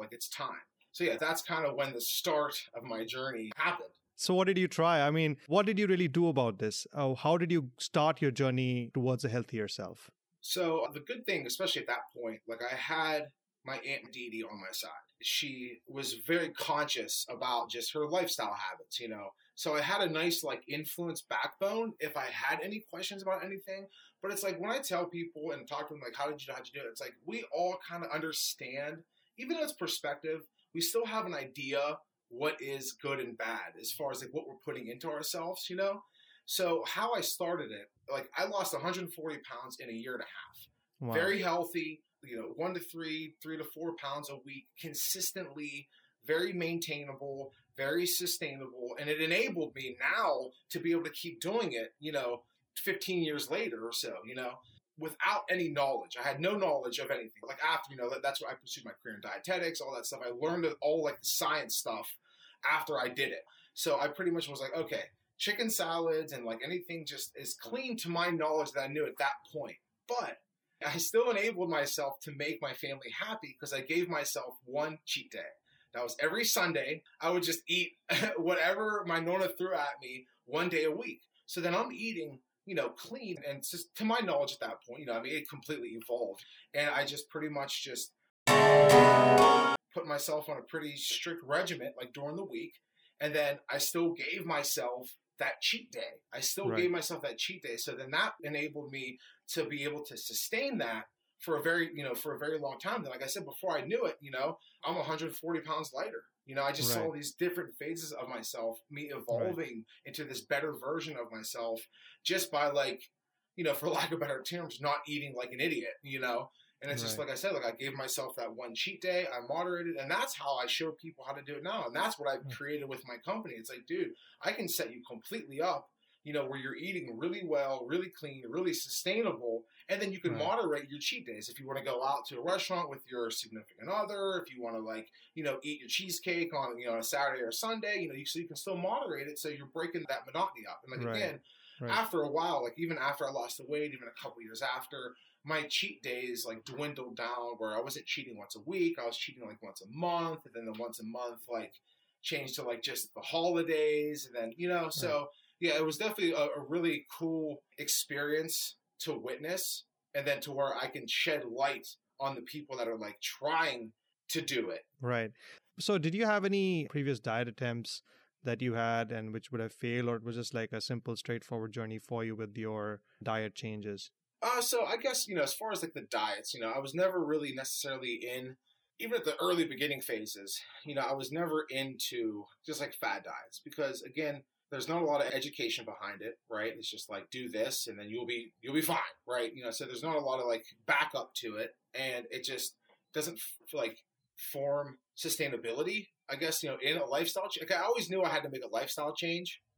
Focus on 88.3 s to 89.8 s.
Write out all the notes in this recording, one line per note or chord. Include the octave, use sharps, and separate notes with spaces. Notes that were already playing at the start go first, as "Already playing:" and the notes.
D3 G#3 A3
C3 G#3 B3
C#4 A#4